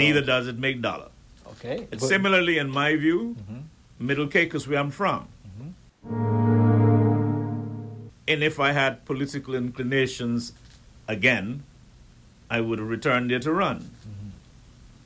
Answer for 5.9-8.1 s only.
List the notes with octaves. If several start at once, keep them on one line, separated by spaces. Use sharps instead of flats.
A2 D3 G#3 A#3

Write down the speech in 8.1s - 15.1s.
and if I had political inclinations again, I would have returned there to run.